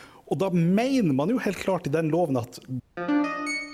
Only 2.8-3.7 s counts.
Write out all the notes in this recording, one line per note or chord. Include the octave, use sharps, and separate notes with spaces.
F3
D4
D#5
C#7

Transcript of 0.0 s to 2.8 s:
Og da mener man jo helt klart i den loven at